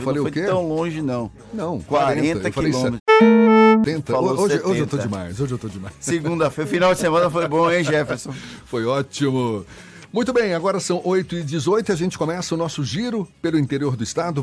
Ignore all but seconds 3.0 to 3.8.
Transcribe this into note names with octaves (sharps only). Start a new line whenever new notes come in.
A4
A3 A#4
A4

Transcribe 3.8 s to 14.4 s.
70. Falou Hoje, hoje eu tô 70. demais, hoje eu tô demais. Segunda-feira, final de semana foi bom, hein, Jefferson? Foi ótimo. Muito bem, agora são 8 e 18 a gente começa o nosso giro pelo interior do estado.